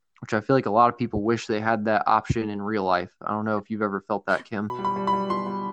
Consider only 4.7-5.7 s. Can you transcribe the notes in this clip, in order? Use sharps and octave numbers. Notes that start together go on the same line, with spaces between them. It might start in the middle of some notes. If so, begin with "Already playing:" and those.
Already playing: B2 B5
G3
B5
G3
B5
G3
B2 C6
G3